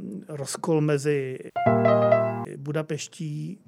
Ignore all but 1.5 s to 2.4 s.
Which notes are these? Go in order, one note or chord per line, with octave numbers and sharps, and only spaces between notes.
F5
A#2 G3 A#3 E5
E5
D#5
D#5
E5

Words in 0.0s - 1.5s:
rozkol mezi